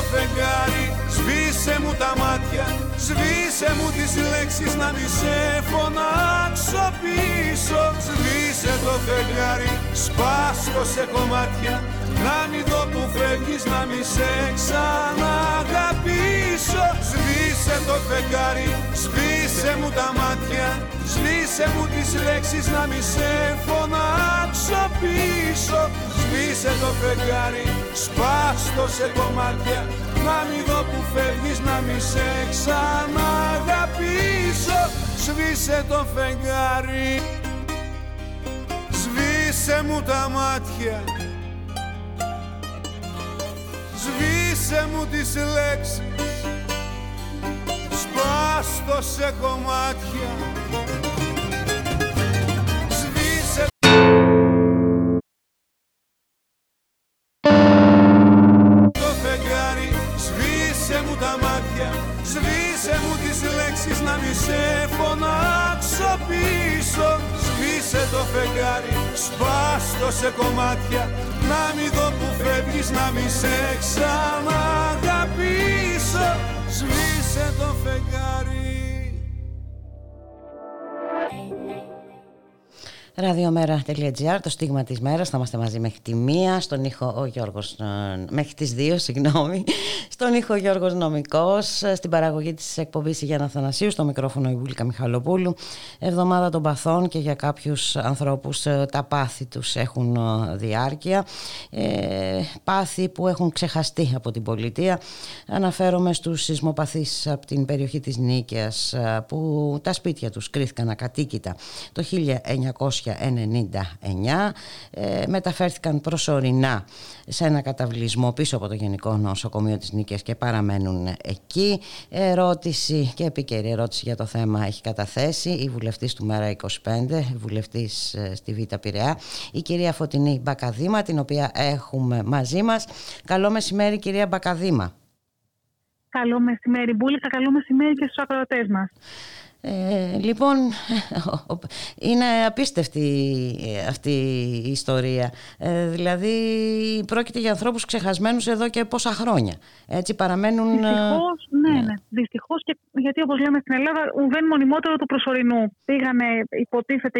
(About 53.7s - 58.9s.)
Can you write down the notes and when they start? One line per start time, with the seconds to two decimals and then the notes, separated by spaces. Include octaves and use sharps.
53.83 F2 A2 F#5 A5 A#5
57.45 G#2 D4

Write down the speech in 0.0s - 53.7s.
φεγγάρι Σβήσε μου τα μάτια Σβήσε μου τις λέξεις να μη σε φωνάξω πίσω Σβήσε το φεγγάρι Σπάστο σε κομμάτια. Να μην δω που φεύγεις να μη σε ξαναγαπήσω. Σβήσε το φεγγάρι Σβήσε μου τα μάτια. Σβήσε μου τις λέξεις να μη σε φωνάξω πίσω. Σβήσε το φεγγάρι Σπάστο σε κομμάτια. Να μην δω που φεύγεις να μη σε ξαναγαπήσω. Σβήσε το φεγγάρι Σβήσε μου τα μάτια. Σβήσε μου τις λέξεις. Σπάστο σε κομμάτια. Σβήσε